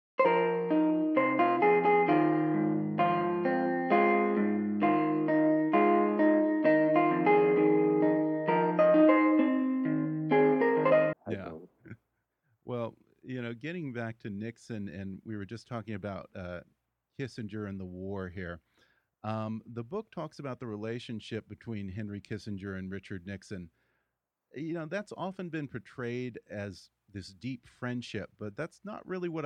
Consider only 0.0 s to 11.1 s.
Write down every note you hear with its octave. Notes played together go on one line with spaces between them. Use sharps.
C5
F3 A#4
D#4
C3 C5
F4
F2 G#4
G#4
D#3 F4
G#2
F3 F4
C4
G#3 F4
G#2
D#3 F4
D#4
G#3 F4
D#4
D#3 D#4
F4
F2
G#4
D#3
D#4
F3 A#4
D#5
D#4
C5
C4
D#3
C4 G#4
A#4
D#3
C5
D#5